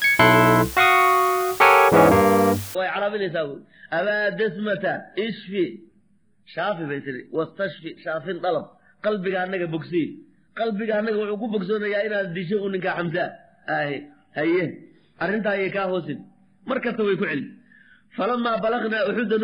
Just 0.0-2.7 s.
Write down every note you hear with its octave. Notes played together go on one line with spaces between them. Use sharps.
G#6 C#7
B1 E4 A4 C6 F#6
F#4 F5 F#5 C#6 D#6
G4 A4 A#4 C#5 F#5 G#5
E2 G#2 E3 G#3 B3 C#4
G2 A#3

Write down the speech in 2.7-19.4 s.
way carabinaysaa bu abaa dasmata ishfi. Shaafi bay tiri wastashfi shaafin dalab. Qalbiga annaga bogsii qalbiga annaga wuxuu ku bogsoonayaa inaad disho u ninkaa xamsaa ay haye. Arrintaa ayay kaa hoosin mar kasta way ku celi falamaa balagnaa uxudan